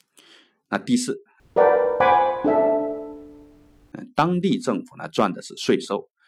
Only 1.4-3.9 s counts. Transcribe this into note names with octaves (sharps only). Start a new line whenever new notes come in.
A#4 B4 D5 F#5 G5 A5
C5 F#5 G#5 B5 D6
D4 A4 E5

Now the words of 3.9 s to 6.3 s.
当地政府呢赚的是税收，